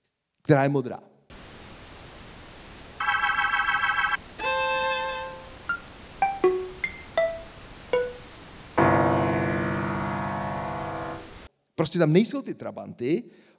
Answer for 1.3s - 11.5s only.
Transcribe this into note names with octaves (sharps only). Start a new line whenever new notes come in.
G#5 B5 C#6 E6 G6
C5 A5
F6
G5
F#4
C7
E5
B4
G1 C2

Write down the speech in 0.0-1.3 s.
která je modrá.